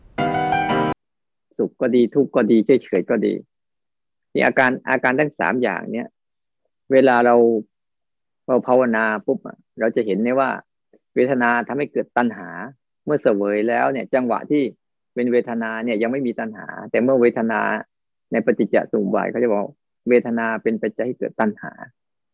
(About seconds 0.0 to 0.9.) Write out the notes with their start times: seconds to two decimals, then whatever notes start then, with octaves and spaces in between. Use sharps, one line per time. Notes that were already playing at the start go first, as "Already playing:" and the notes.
0.18 D#3 G3 B3 F5
0.34 F#5
0.52 G5
0.69 C3 D#3 G3 A#3 B5